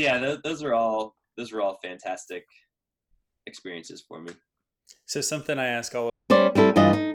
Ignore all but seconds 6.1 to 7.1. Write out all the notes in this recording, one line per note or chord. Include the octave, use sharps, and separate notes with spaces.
G3 C#4 C5 D5
G3 C4 E4 A4
G2 E3 G3 F4 D#5
D#4